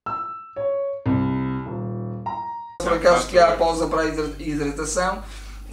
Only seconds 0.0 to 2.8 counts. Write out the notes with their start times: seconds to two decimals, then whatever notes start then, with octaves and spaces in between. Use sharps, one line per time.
0.06 E6
0.56 C#5
1.06 C2
1.66 D#1
2.26 A#5